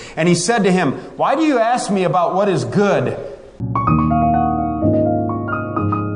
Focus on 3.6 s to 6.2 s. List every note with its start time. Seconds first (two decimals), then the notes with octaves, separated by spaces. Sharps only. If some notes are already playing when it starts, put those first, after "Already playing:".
Already playing: C2 A#2 F#3 C#4
3.75 C#6
3.87 D#2 D#3 A#3 D#6
3.99 C#6
4.10 F5
4.22 F5
4.34 F#5
4.58 F5
4.81 G#2 D#3 A#3 C#4 F4 D#5
4.93 D#5
5.05 F5
5.29 C#6
5.48 F6
5.52 D#6
5.76 G#2 F3 G#3 D#4 D#6
5.92 D#6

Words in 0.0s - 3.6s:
And he said to him, Why do you ask me about what is good?